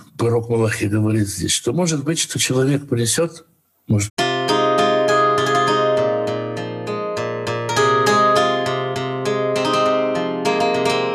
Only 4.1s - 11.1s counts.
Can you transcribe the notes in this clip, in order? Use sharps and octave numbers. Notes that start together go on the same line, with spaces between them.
C3 F4
G#3 D#4
G#3 F4
C3 G#4
C3 F4
G#4
F4
G#3 D#4
A#2
A#2
F3
G#3
A#2
A#2
A#4
C3 G#4
G#3 G#4
G#3 F4
C3
C3
G#3
C3 C4
D#4
C4
C3
F3
G#3 A#3
A#3
C3
A#3 C4